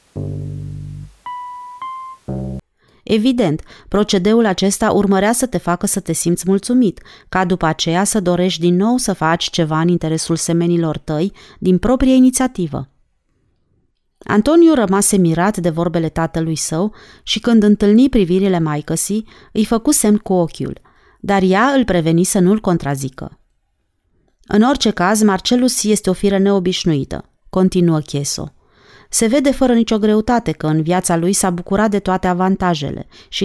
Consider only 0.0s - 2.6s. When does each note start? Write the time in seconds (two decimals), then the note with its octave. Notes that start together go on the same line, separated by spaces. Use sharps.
0.16 G1
1.26 B5
1.82 C6
2.28 C2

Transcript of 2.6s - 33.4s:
Evident, procedeul acesta urmărea să te facă să te simți mulțumit, ca după aceea să dorești din nou să faci ceva în interesul semenilor tăi din proprie inițiativă. Antoniu rămase mirat de vorbele tatălui său și când întâlni privirile maicăsii, îi făcu semn cu ochiul, dar ea îl preveni să nu-l contrazică. În orice caz, Marcelus este o fire neobișnuită, continuă Cheso. Se vede fără nicio greutate că în viața lui s-a bucurat de toate avantajele și